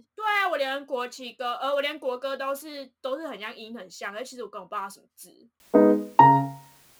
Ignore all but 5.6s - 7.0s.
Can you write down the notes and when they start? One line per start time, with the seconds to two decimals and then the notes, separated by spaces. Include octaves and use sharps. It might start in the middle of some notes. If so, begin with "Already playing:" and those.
5.74 G#3 B3 D#4
6.19 C#3 A#5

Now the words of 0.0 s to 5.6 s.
对啊，我连国旗歌，呃，我连国歌都是都是很像音很像，而其实我根本不知道什么字。